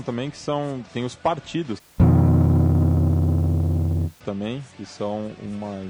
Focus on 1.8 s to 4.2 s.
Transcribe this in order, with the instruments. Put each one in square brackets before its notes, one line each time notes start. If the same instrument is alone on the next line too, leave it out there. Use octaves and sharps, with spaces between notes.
[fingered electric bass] F2 B2 D#3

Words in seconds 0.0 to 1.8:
também que são. Tem os partidos